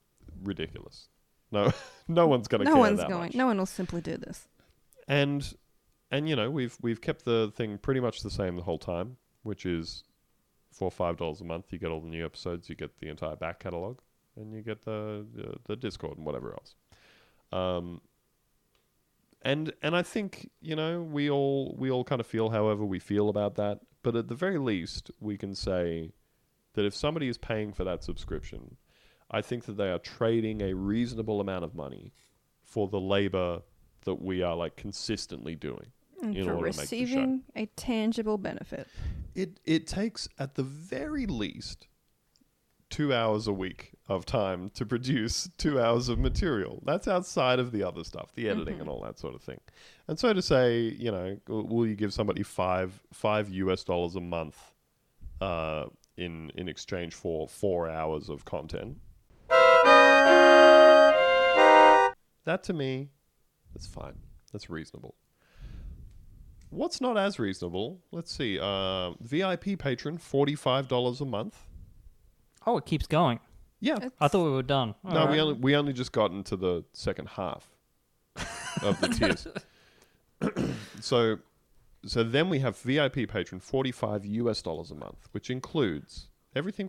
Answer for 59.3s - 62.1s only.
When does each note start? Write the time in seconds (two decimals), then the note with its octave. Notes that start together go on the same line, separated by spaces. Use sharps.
59.51 B4 C5 E5 F6
59.85 C#4 D#5 G6
60.26 F4 D#5
61.11 C5 F5
61.57 D#4 G4 B4 A#5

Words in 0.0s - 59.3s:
ridiculous. No, no one's gonna. No care one's that going. much No one will simply do this. and and you know we've we've kept the thing pretty much the same the whole time, which is for five dollars a month you get all the new episodes, you get the entire back catalog, and you get the the, the Discord and whatever else. Um, and and I think you know we all we all kind of feel however we feel about that, but at the very least we can say that if somebody is paying for that subscription, I think that they are trading a reasonable amount of money for the labor that we are like consistently doing. And in for order to make the show. receiving a tangible benefit. It it takes at the very least two hours a week of time to produce two hours of material. That's outside of the other stuff, the editing and all that sort of thing. And so to say, you know, will you give somebody five five US dollars a month uh, in in exchange for four hours of content?